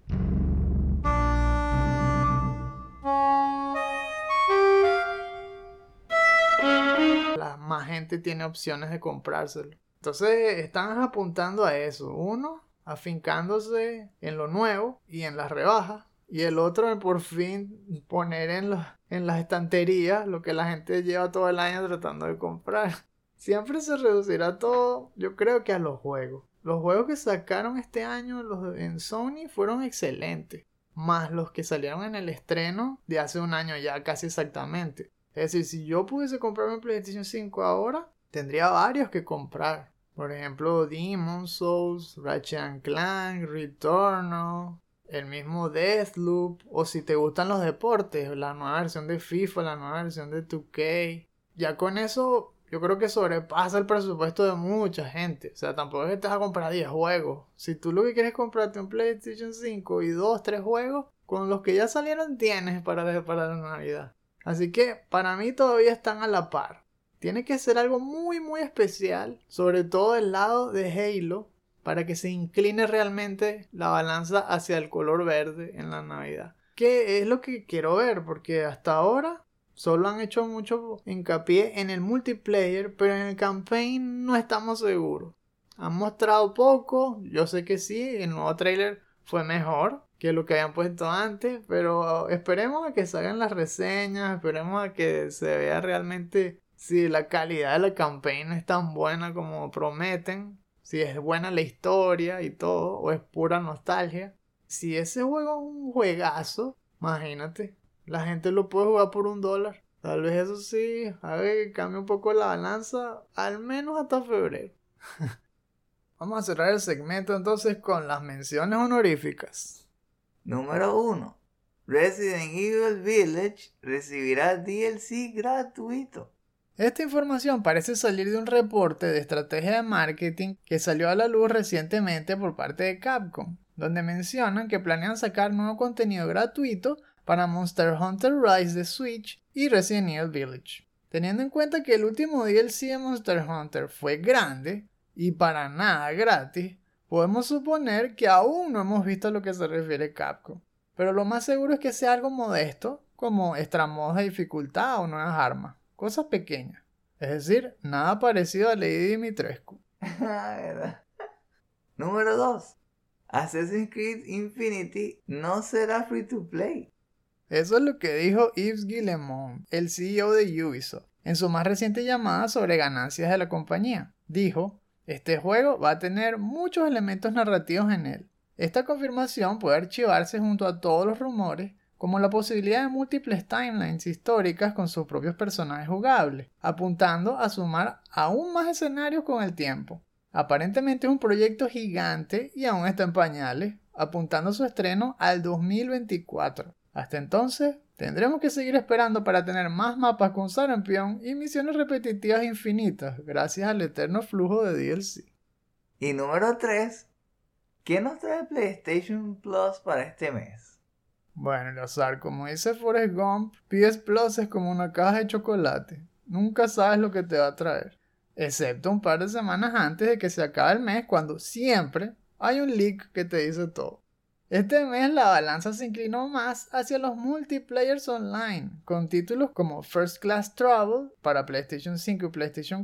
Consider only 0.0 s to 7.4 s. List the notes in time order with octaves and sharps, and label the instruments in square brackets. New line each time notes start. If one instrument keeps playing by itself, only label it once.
[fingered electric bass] F1 C#2 F#3
[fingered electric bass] A#1 [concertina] D4
[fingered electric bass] B1 C3
[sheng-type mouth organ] C#4
D#5
C#6
G4
F5
[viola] E5
C#4
D#4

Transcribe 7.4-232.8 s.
la más gente tiene opciones de comprárselo. Entonces están apuntando a eso. Uno, afincándose en lo nuevo y en las rebajas. Y el otro, por fin, poner en, en las estanterías lo que la gente lleva todo el año tratando de comprar. Siempre se reducirá todo, yo creo que a los juegos. Los juegos que sacaron este año los en Sony fueron excelentes. Más los que salieron en el estreno de hace un año ya casi exactamente. Es decir, si yo pudiese comprarme un PlayStation 5 ahora, tendría varios que comprar. Por ejemplo, Demon Souls, Ratchet Clank, Returnal, el mismo Deathloop, o si te gustan los deportes, la nueva versión de FIFA, la nueva versión de 2K. Ya con eso yo creo que sobrepasa el presupuesto de mucha gente. O sea, tampoco es que te vas a comprar 10 juegos. Si tú lo que quieres es comprarte un PlayStation 5 y 2, 3 juegos, con los que ya salieron tienes para, para la Navidad. Así que para mí todavía están a la par. Tiene que ser algo muy muy especial, sobre todo del lado de Halo, para que se incline realmente la balanza hacia el color verde en la Navidad. Que es lo que quiero ver, porque hasta ahora solo han hecho mucho hincapié en el multiplayer, pero en el campaign no estamos seguros. Han mostrado poco, yo sé que sí, el nuevo trailer fue mejor que lo que habían puesto antes, pero esperemos a que salgan las reseñas, esperemos a que se vea realmente si la calidad de la campaign es tan buena como prometen, si es buena la historia y todo, o es pura nostalgia. Si ese juego es un juegazo, imagínate, la gente lo puede jugar por un dólar. Tal vez eso sí, a ver que cambie un poco la balanza, al menos hasta febrero. Vamos a cerrar el segmento entonces con las menciones honoríficas. Número 1. Resident Evil Village recibirá DLC gratuito. Esta información parece salir de un reporte de estrategia de marketing que salió a la luz recientemente por parte de Capcom, donde mencionan que planean sacar nuevo contenido gratuito para Monster Hunter Rise de Switch y Resident Evil Village. Teniendo en cuenta que el último DLC de Monster Hunter fue grande y para nada gratis, podemos suponer que aún no hemos visto a lo que se refiere Capcom. Pero lo más seguro es que sea algo modesto, como extra modos de dificultad o nuevas armas. Cosas pequeñas. Es decir, nada parecido a Lady Dimitrescu. Número 2. Assassin's Creed Infinity no será free to play. Eso es lo que dijo Yves Guillemot, el CEO de Ubisoft, en su más reciente llamada sobre ganancias de la compañía. Dijo, este juego va a tener muchos elementos narrativos en él. Esta confirmación puede archivarse junto a todos los rumores como la posibilidad de múltiples timelines históricas con sus propios personajes jugables, apuntando a sumar aún más escenarios con el tiempo. Aparentemente es un proyecto gigante y aún está en pañales, apuntando su estreno al 2024. Hasta entonces, tendremos que seguir esperando para tener más mapas con Sarampion y misiones repetitivas infinitas, gracias al eterno flujo de DLC. Y número 3, ¿qué nos trae PlayStation Plus para este mes? Bueno, Lazar, como dice Forrest Gump, PS Plus es como una caja de chocolate. Nunca sabes lo que te va a traer. Excepto un par de semanas antes de que se acabe el mes, cuando siempre hay un leak que te dice todo. Este mes la balanza se inclinó más hacia los multiplayers online, con títulos como First Class Travel para PlayStation 5 y PlayStation